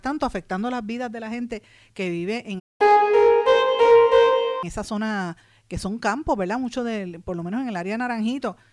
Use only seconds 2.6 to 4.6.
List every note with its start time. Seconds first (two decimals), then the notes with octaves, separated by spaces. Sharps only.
2.81 G#4
3.14 A#4
3.46 C5
3.79 A#4
4.12 C5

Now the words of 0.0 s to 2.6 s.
tanto, afectando las vidas de la gente que vive en